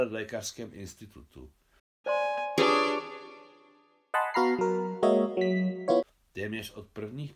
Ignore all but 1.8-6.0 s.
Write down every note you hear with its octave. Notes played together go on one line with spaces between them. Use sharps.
C5 D5 G#5 C6
D4 F4 G4 G#4 B4 C#5 D6
D#5 F#5 G#5 A5 B5 C6
B3 F#4 F5 A#5 B5 C7
F#3 A#4
G#3 A#3 F#4 C#5 D#5 E5
F#3 B6
B3 E4 F4 C#5